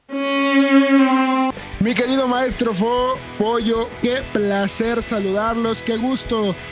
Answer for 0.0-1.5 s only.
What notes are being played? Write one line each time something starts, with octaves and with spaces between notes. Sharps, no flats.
C#4
C4